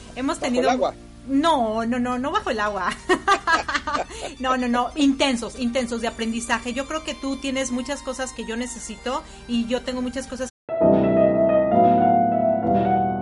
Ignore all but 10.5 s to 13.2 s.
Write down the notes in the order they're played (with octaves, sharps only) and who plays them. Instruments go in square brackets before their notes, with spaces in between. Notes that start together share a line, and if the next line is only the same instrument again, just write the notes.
[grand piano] E5
D2 C3 E3 G3 D#5
E5
D#5
E5
D#5
A2 F#3 B3 D#4 F5
F#5
F5
E5
E2 B2 G3 F5
F#5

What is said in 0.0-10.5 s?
Hemos tenido. Bajo el agua. No, no, no, no bajo el agua. no, no, no, intensos, intensos de aprendizaje. Yo creo que tú tienes muchas cosas que yo necesito y yo tengo muchas cosas